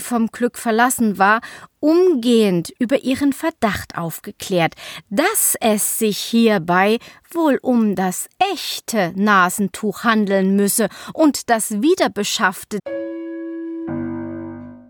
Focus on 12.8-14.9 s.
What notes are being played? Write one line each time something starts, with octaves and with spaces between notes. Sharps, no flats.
E4 C#5
G1